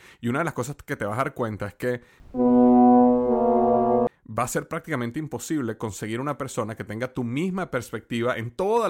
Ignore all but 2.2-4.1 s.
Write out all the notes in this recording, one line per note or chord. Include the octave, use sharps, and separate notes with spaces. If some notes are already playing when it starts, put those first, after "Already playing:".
B2 B3
A#3